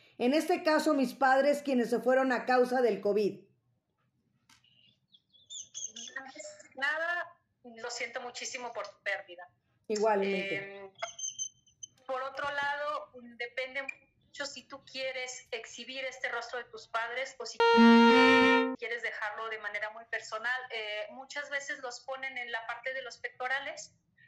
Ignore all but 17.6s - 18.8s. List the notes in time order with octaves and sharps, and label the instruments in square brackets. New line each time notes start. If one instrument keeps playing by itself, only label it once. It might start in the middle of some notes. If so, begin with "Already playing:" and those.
Already playing: [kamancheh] A#4
[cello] A#3
C4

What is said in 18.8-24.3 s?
quieres dejarlo de manera muy personal. Eh, muchas veces los ponen en la parte de los pectorales